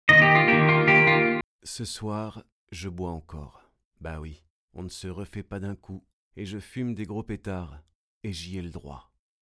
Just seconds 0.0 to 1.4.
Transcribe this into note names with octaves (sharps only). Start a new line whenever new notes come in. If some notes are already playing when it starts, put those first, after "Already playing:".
D#3 A#3 D#5
G4
F4
D#3 A#3 G4
F4
D#3 A#3 G4
F4